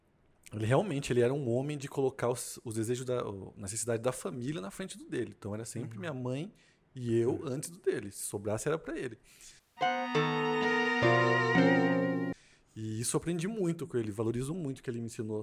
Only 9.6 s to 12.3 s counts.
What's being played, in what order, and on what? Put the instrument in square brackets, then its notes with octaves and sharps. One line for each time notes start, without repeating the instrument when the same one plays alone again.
[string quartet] B3 A#5 [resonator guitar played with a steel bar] C5 F#5
[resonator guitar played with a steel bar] D#3 A4
[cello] A#4
[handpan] B2 F4 [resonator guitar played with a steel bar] C5 D5
[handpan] F3 C4 C#4 [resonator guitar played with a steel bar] C5 F#5